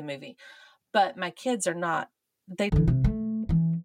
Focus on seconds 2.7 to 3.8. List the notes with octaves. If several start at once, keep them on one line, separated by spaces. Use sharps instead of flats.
D3 E3
C3
A3
E3 C#4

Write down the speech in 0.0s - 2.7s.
movie, but my kids are not. They